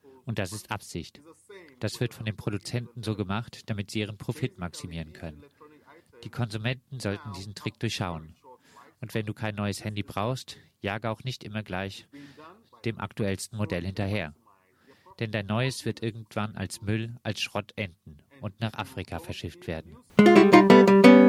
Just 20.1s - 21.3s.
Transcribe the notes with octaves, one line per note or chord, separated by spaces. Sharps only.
G#3
F4
G3 E4 F#4
G3 D#4 F4
G3 A3 B3
G3
G3 B3 C#4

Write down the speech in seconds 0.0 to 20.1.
Und das ist Absicht. Das wird von den Produzenten so gemacht, damit sie ihren Profit maximieren können. Die Konsumenten sollten diesen Trick durchschauen. Und wenn du kein neues Handy brauchst, jage auch nicht immer gleich dem aktuellsten Modell hinterher. Denn dein neues wird irgendwann als Müll, als Schrott enden und nach Afrika verschifft werden.